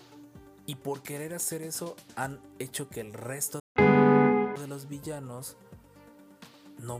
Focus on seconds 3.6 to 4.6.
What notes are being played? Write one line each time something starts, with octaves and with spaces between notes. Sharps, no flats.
D3 G3 G#3 B3 G#4